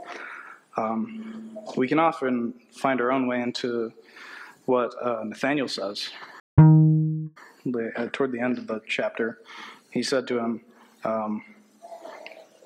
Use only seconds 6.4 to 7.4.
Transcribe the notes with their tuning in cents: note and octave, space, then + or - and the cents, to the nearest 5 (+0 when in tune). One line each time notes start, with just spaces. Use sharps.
D#3 +10